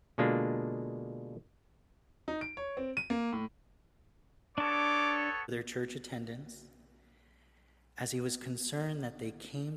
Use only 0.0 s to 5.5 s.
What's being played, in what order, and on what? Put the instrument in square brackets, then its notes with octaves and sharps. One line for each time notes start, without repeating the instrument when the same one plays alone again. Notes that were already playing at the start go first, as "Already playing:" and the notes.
[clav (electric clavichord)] B2 D3 G#3 A#3 D4 F4
[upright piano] D#4
D7
C#5
C4
D#7
A#3
A2
[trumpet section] B3 A4 C#5 [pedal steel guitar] D4 A5 [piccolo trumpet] D6